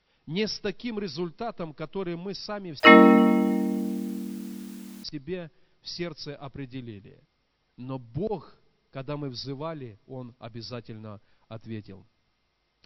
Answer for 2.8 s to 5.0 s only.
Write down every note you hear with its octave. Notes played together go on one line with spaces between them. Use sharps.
G3 A#3 C#4 E4 A#4 D#5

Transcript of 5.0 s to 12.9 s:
себе в сердце определили. Но Бог, когда мы взывали, Он обязательно ответил.